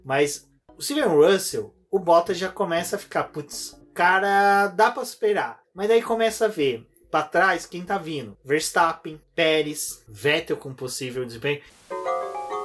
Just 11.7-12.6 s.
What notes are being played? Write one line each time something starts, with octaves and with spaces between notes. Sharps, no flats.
E4 F#4 A4 C#5
A4 C5 F5 F#5 D6 D#6
G4 D5
G#5
E4 G#4 F#5 C#6 D#6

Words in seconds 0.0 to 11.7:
Mas, se vem o Russell, o Bottas já começa a ficar, putz, cara, dá pra superar. Mas daí começa a ver Pra trás, quem tá vindo? Verstappen, Pérez, Vettel com possível desempenho.